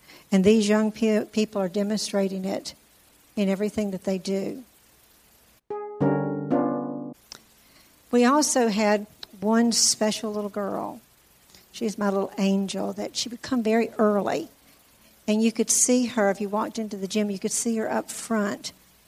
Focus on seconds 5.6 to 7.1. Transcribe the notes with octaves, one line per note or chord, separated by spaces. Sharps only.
G#4
D3 G3 C#4 A#4
B3 C#4 D4 F4